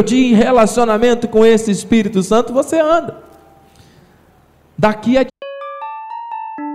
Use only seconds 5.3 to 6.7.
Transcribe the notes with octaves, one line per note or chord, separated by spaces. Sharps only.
C#5
D6
A5
A#5
A5
D4